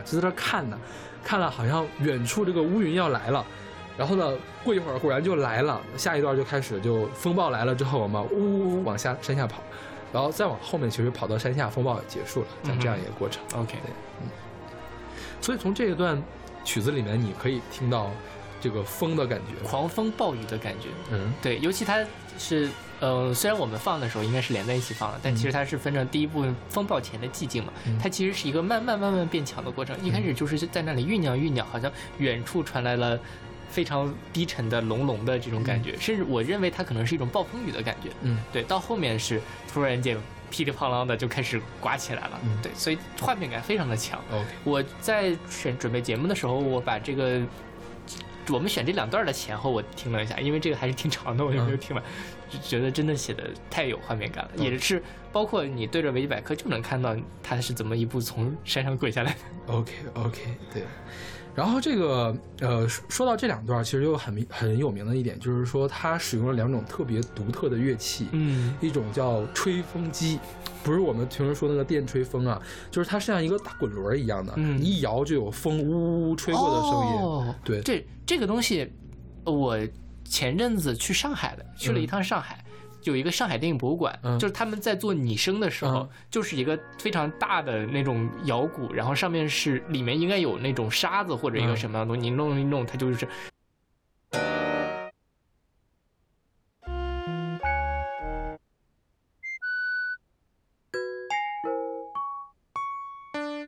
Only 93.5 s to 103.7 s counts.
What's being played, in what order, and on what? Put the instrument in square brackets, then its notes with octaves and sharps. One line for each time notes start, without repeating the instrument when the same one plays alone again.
[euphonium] D#2 [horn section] F#3 A#4 [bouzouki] D4 B4 [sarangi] D#5
[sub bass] C2 [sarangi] F4
[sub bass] E3
[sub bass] D2 [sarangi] C#5 [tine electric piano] G#5 F#6 C#7
[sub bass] D#1 [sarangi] D#3
[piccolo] C7
F#6
[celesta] F#4 B4 [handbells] G#6
[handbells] G#5 [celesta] A#6 C7 F7
[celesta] E4 A#4 C5
C#6
[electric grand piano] C#6
D4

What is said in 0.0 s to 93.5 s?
就在这看呢，看了好像远处这个乌云要来了。然后呢，过一会儿果然就来了，下一段就开始就风暴来了之后，我们呜呜呜往下山下跑，然后再往后面，其实跑到山下，风暴结束了，像这样一个过程。OK，对，嗯所以从这一段曲子里面，你可以听到这个风的感觉。狂风暴雨的感觉。嗯对，尤其它是，呃，虽然我们放的时候应该是连在一起放的，但其实它是分成第一部分风暴前的寂静嘛，嗯它其实是一个慢慢慢慢变强的过程。一开始就是在那里酝酿酝酿，好像远处传来了非常低沉的隆隆的这种感觉，甚至我认为它可能是一种暴风雨的感觉。嗯对，到后面是突然间噼里啪啦的就开始刮起来了，嗯对，所以画面感非常的强。，OK，我在选准备节目的时候，我把这个 我们选这两段的前后我听了一下，因为这个还是挺长的，我就没有听完，就觉得真的写的太有画面感了，嗯也是包括你对着维基百科就能看到他是怎么一步从山上滚下来的。OK OK，对。然后这个呃，说说到这两段，其实有很很有名的一点，就是说它使用了两种特别独特的乐器，嗯一种叫吹风机，不是我们平时说那个电吹风啊，就是它是像一个大滚轮一样的，嗯一摇就有风呜呜呜吹过的声音。哦对，这这个东西，我前阵子去上海的，去了一趟上海。有一个上海电影博物馆，嗯。就是他们在做拟声的时候，嗯。就是一个非常大的那种摇鼓，然后上面是里面应该有那种沙子或者一个嗯。什么样的东西，你弄一弄，它就是